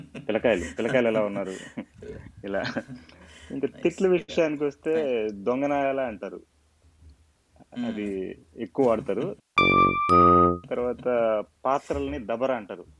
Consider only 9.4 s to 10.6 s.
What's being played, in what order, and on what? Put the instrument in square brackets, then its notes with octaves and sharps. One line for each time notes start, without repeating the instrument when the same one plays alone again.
[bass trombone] F#1 [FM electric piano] D6
[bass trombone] F2 [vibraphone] D#6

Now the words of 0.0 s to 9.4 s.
పిల్లకాయలు పిల్లకాయలు ఎలా ఉన్నారు? ఇలా. ఇంకా తిట్ల విషయానికి వస్తే దొంగనాయాల అంటారు. అది ఎక్కువ వాడతారు.